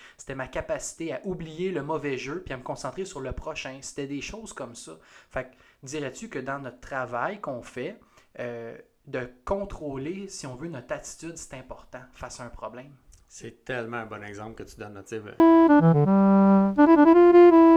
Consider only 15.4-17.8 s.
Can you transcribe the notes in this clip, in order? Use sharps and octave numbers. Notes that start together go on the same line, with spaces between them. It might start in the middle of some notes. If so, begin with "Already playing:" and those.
Already playing: E4
D4
E3
D3
G3
D4
E4
D4
E4
F4
F4
E4